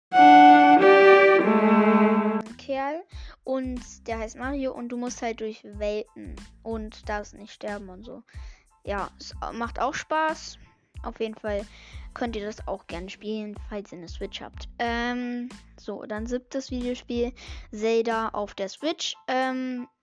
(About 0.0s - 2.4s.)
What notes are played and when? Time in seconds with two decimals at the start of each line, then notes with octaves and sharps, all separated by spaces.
0.13 D4 F#5
0.80 G4 D5
1.43 G#3 A3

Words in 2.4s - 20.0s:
ein Kerl und der heißt Mario und du musst halt durch Welten und darfst nicht sterben und so. Ja, es macht auch Spaß. Auf jeden Fall könnt ihr das auch gerne spielen, falls ihr eine Switch habt. Ähm, so, dann siebtes Videospiel, Zelda auf der Switch. Ähm,